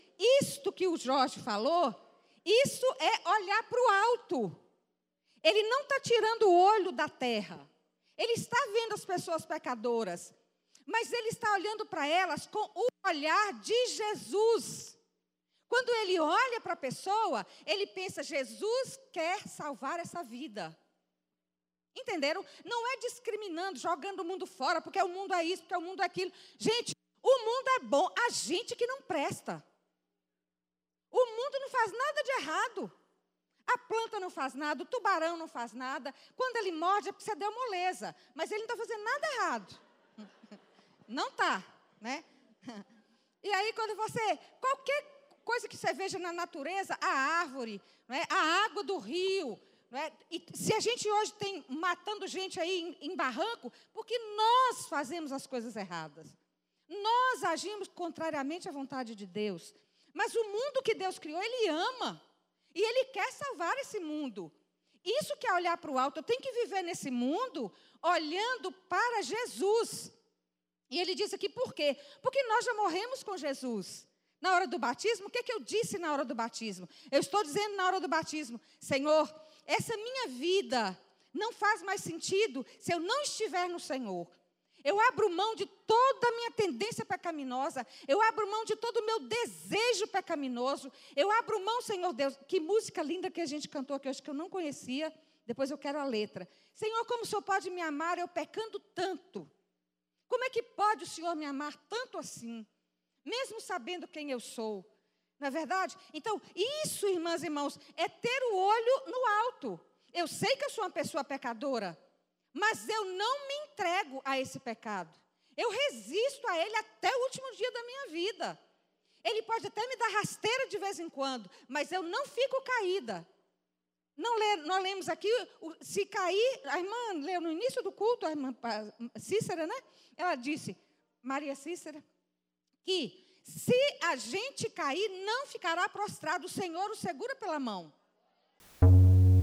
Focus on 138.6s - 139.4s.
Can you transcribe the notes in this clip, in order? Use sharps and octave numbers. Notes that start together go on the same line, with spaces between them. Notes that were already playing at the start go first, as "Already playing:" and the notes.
F#2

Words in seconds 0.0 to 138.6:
Isto que o Jorge falou, isso é olhar para o alto. Ele não está tirando o olho da terra. Ele está vendo as pessoas pecadoras. Mas ele está olhando para elas com o olhar de Jesus. Quando ele olha para a pessoa, ele pensa: Jesus quer salvar essa vida. Entenderam? Não é discriminando, jogando o mundo fora, porque o mundo é isso, porque o mundo é aquilo. Gente, o mundo é bom, a gente que não presta. O mundo não faz nada de errado. A planta não faz nada, o tubarão não faz nada. Quando ele morde é porque você deu moleza, mas ele não está fazendo nada errado. Não está, né? E aí quando você, qualquer coisa que você veja na natureza, a árvore, é? a água do rio, é? E se a gente hoje tem matando gente aí em, em barranco, porque nós fazemos as coisas erradas. Nós agimos contrariamente à vontade de Deus. Mas o mundo que Deus criou, Ele ama. E Ele quer salvar esse mundo. Isso que é olhar para o alto. Eu tenho que viver nesse mundo olhando para Jesus. E ele diz aqui por quê? Porque nós já morremos com Jesus. Na hora do batismo, o que, é que eu disse na hora do batismo? Eu estou dizendo na hora do batismo, Senhor, essa minha vida não faz mais sentido se eu não estiver no Senhor. Eu abro mão de toda a minha tendência pecaminosa. Eu abro mão de todo o meu desejo pecaminoso. Eu abro mão, Senhor Deus. Que música linda que a gente cantou aqui hoje que eu não conhecia. Depois eu quero a letra. Senhor, como o Senhor pode me amar eu pecando tanto? Como é que pode o Senhor me amar tanto assim? Mesmo sabendo quem eu sou. Não é verdade? Então, isso, irmãs e irmãos, é ter o olho no alto. Eu sei que eu sou uma pessoa pecadora. Mas eu não me entrego a esse pecado. Eu resisto a ele até o último dia da minha vida. Ele pode até me dar rasteira de vez em quando, mas eu não fico caída. Não lê, nós lemos aqui, se cair, a irmã leu no início do culto, a irmã Cícera, né? Ela disse, Maria Cícera, que se a gente cair, não ficará prostrado, o Senhor o segura pela mão.